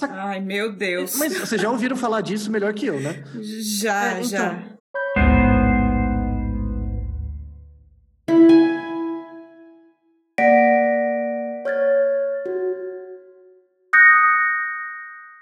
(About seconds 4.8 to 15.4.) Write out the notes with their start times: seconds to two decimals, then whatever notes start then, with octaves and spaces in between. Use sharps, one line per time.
4.94 C#5 B5 G6
5.16 A1 D2 G#2 B3 C5
8.28 E4
8.49 G#5
10.38 A#3 D5 F#5 A#6 B6 D7
11.65 C#5 F6 G#6 A6
12.46 F#4
13.93 D#6 F#6 G6 A#6 C#7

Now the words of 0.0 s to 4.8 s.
Ai, meu Deus. Mas vocês já ouviram falar disso melhor que eu, né? Já, é, então, já.